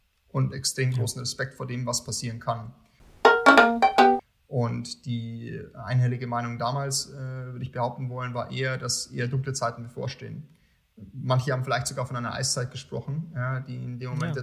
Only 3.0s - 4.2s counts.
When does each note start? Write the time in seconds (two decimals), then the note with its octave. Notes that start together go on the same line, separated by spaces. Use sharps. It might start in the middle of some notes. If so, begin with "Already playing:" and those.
3.25 A#4 F#5
3.46 C#4 E4
3.57 A#3
3.82 G5
3.98 B3 G4